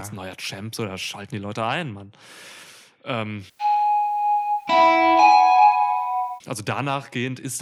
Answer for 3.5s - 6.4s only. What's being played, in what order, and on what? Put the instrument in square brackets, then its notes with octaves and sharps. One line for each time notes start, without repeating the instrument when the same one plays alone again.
[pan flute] G#5
[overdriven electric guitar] E4 [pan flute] F#5 [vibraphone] B5
[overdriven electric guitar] G#5